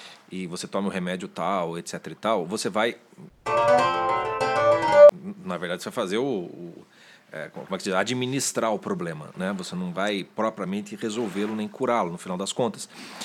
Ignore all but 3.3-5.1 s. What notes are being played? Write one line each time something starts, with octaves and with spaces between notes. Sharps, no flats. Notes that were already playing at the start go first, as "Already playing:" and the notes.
A#2 A3
A#3
A#2
B3
F3 C4
A2
F#3
A3
A3 C4
A2 D4
E3 E4
D#4
G#3 D4